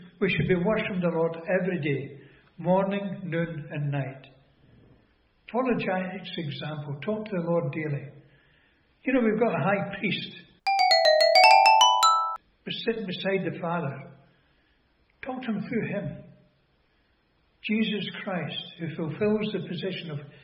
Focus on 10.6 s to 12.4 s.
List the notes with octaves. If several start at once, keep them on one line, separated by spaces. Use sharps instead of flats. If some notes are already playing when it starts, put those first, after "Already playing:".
G5
F#5
E5
D#5
E5
F#5
A5
G5
A5
B5
E6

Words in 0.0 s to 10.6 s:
we should be worshipping the Lord every day, morning, noon, and night. Follow Jack's example. Talk to the Lord daily. You know, we've got a high priest